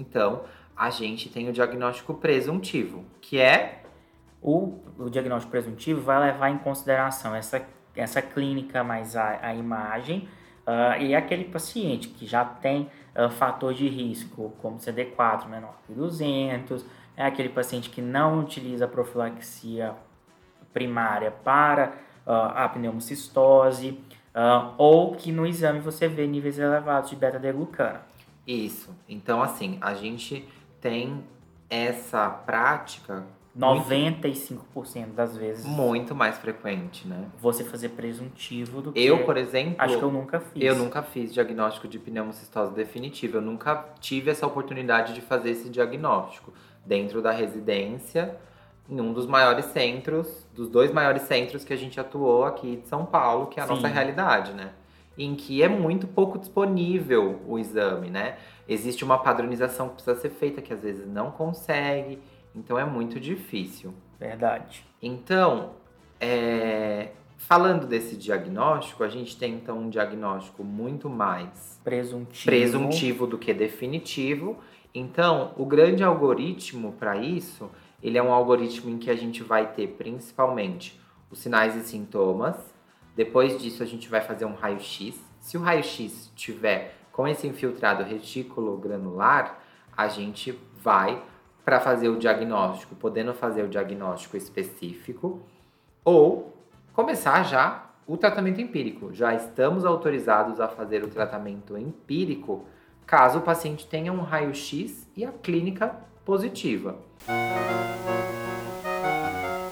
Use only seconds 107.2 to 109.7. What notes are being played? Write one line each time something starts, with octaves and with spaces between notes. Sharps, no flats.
A#2 F#5
F#3
D#5
A#2 F5
F#3
A#2 C#5
A#2
F#3
F#3
F#3 D#5
D#3 F#5
F#2 F#5
F#5
F#3 F5